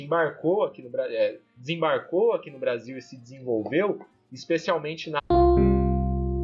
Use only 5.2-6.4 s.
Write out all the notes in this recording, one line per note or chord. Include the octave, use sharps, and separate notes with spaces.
C2 F4
C3 G3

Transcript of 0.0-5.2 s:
embarcou aqui no, é, desembarcou aqui no Brasil e se desenvolveu, especialmente na